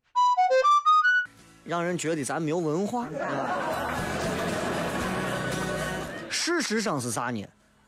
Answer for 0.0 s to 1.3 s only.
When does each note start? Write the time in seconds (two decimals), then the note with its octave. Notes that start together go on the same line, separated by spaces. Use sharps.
0.15 B5
0.37 F#5
0.50 C5
0.63 D6
0.85 D#6
1.03 F#6